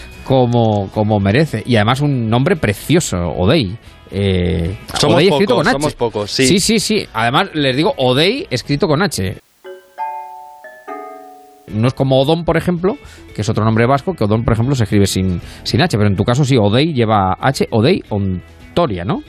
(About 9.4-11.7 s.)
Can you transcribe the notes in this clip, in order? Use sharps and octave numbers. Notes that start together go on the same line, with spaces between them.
F#4 C#5
D5 F#5 A5
D#5
C#4 D4 G#4 A4 E5 F#5